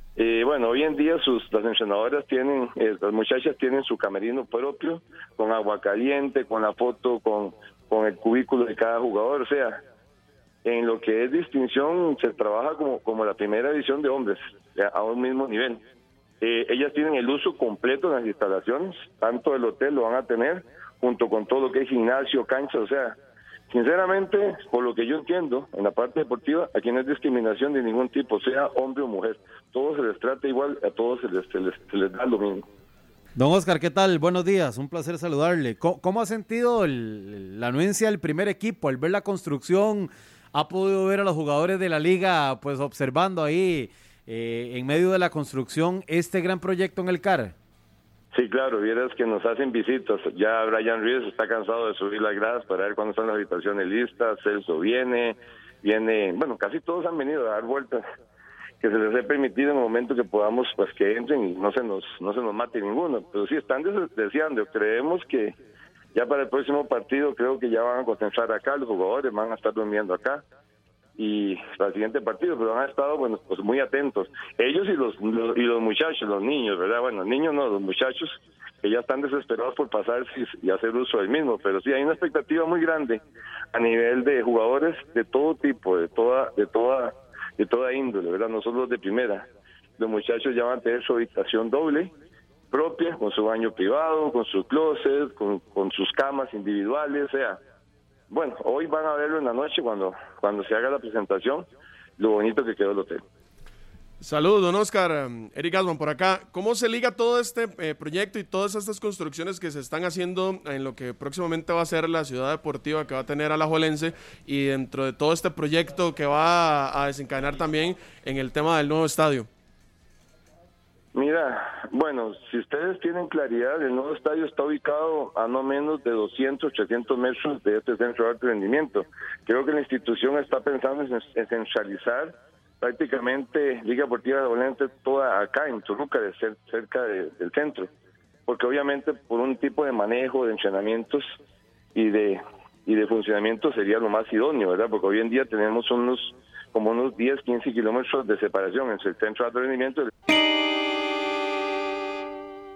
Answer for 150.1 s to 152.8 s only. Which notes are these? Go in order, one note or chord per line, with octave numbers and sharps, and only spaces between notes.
D4 D#4 G4 G#4 C7 D7 F#7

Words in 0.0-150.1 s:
Eh, bueno, hoy en día sus las entrenadoras tienen, eh, las muchachas tienen su camerino propio, con agua caliente, con la foto, con, con el cubículo de cada jugador, o sea, en lo que es distinción se trabaja como, como la primera edición de hombres, a un mismo nivel. Eh, ellas tienen el uso completo de las instalaciones, tanto el hotel lo van a tener, junto con todo lo que es gimnasio, cancha, o sea, Sinceramente, por lo que yo entiendo, en la parte deportiva, aquí no hay discriminación de ningún tipo, sea hombre o mujer. Todos se les trata igual, a todos se les, se les, da lo mismo. Don Oscar, ¿qué tal? Buenos días, un placer saludarle. ¿Cómo, ha sentido la anuencia del primer equipo al ver la construcción? ¿Ha podido ver a los jugadores de la liga pues observando ahí eh, en medio de la construcción este gran proyecto en el CAR? Sí, claro, vieras que nos hacen visitas. Ya Brian Ríos está cansado de subir las gradas para ver cuándo están las habitaciones listas. Celso viene, viene, bueno, casi todos han venido a dar vueltas. Que se les ha permitido en el momento que podamos, pues que entren y no se nos, no se nos mate ninguno. Pero sí, están deseando. Creemos que ya para el próximo partido creo que ya van a concentrar acá, los jugadores van a estar durmiendo acá y para el siguiente partido, pero han estado bueno pues muy atentos. Ellos y los, y los muchachos, los niños, ¿verdad? Bueno, niños no, los muchachos que ya están desesperados por pasar y hacer uso del mismo, pero sí hay una expectativa muy grande a nivel de jugadores de todo tipo, de toda de toda de toda índole, ¿verdad? No solo de primera. Los muchachos ya van a tener su habitación doble propia, con su baño privado, con su closet, con, con sus camas individuales, o sea, bueno, hoy van a verlo en la noche cuando, cuando se haga la presentación, lo bonito que quedó el hotel. Saludos, don Oscar. Eric Gasman por acá. ¿Cómo se liga todo este eh, proyecto y todas estas construcciones que se están haciendo en lo que próximamente va a ser la ciudad deportiva que va a tener a la Jolense y dentro de todo este proyecto que va a desencadenar también en el tema del nuevo estadio? Mira, bueno, si ustedes tienen claridad, el nuevo estadio está ubicado a no menos de 200, 800 metros de este centro de alto rendimiento. Creo que la institución está pensando en centralizar prácticamente Liga Deportiva de Volante toda acá en Toluca, de ser, cerca del centro. Porque obviamente por un tipo de manejo, de entrenamientos y de, y de funcionamiento sería lo más idóneo, ¿verdad? Porque hoy en día tenemos unos como unos 10, 15 kilómetros de separación entre el centro de alto rendimiento y el